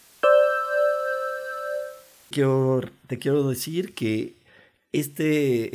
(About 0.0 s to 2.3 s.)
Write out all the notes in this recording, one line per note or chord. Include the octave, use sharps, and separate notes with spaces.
C5 D5 E6 G6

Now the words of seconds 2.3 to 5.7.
quiero, te quiero decir que este,